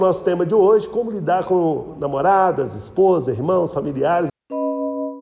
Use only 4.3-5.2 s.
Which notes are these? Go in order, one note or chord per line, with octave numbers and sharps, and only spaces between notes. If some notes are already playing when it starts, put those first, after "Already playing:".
C#4 B4 D#5 B5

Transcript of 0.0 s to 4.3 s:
nosso tema de hoje: como lidar com namoradas, esposas, irmãos, familiares